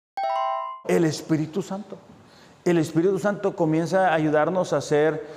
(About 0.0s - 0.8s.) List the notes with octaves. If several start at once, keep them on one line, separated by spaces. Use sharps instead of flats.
G5
E5
B5
C6